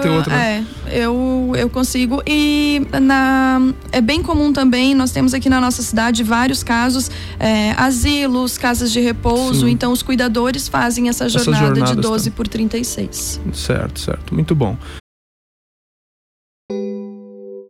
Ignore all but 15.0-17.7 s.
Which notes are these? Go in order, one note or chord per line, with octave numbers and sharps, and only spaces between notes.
G#3 G4 B4